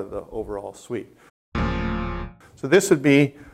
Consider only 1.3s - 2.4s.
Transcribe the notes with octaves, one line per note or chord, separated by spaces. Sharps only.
D1 A#2 C#3 F3 A3